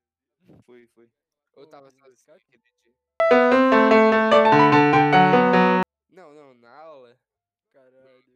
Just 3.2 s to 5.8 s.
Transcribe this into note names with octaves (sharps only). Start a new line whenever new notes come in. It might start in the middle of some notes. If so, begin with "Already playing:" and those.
Already playing: E5
B3
C4
A3
A3
A3
A3 D5
A5
D3
B5
D3 A5
D3 G5
F#3 F#5
B3
F#3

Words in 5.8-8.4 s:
Não, não, na aula. Caralho.